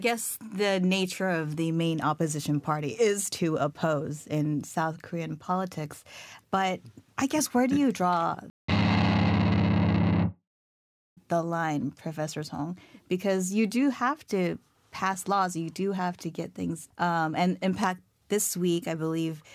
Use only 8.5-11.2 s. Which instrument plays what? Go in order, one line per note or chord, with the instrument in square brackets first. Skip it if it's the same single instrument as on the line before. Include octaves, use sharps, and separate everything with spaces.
[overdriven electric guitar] F2 G#2